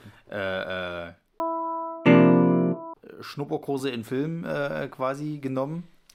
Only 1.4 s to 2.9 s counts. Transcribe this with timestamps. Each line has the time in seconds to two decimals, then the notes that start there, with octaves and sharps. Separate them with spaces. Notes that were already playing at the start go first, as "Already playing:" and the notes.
Already playing: E4
2.06 C3 F3 A#3 D4